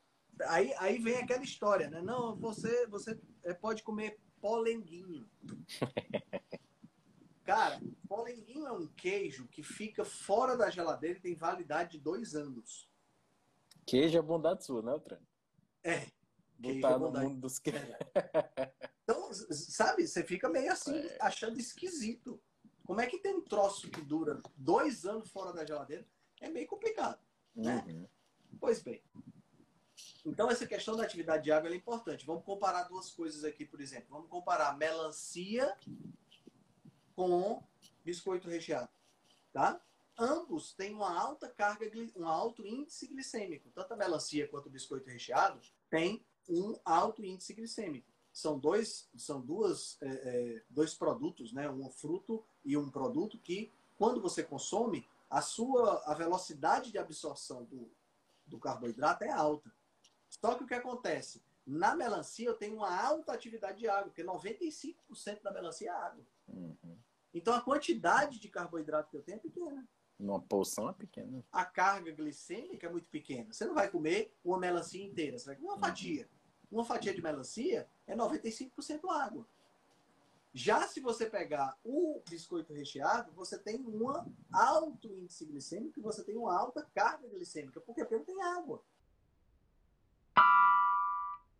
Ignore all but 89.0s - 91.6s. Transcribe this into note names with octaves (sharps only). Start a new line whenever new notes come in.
B5 D6 E6 F6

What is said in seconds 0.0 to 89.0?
Aí, aí vem aquela história, né? Não, você, você é, pode comer polenguinho. Cara, polenguinho é um queijo que fica fora da geladeira e tem validade de dois anos. Queijo é bondade sua, né, Trano? É. Botar é no mundo dos queijos. É. Então, sabe, você fica meio assim, é. achando esquisito. Como é que tem um troço que dura dois anos fora da geladeira? É meio complicado, né? Uhum. Pois bem, então, essa questão da atividade de água é importante. Vamos comparar duas coisas aqui, por exemplo. Vamos comparar melancia com biscoito recheado. Tá? Ambos têm uma alta carga, um alto índice glicêmico. Tanto a melancia quanto o biscoito recheado tem um alto índice glicêmico. São dois, são duas, é, é, dois produtos, né? um fruto e um produto que, quando você consome, a sua a velocidade de absorção do, do carboidrato é alta. Só que o que acontece? Na melancia eu tenho uma alta atividade de água, porque 95% da melancia é água. Uhum. Então a quantidade de carboidrato que eu tenho é pequena. Uma porção é pequena. A carga glicêmica é muito pequena. Você não vai comer uma melancia inteira, você vai comer uma uhum. fatia. Uma fatia de melancia é 95% água. Já se você pegar o biscoito recheado, você tem um alto índice glicêmico e você tem uma alta carga glicêmica. Porque não tem água.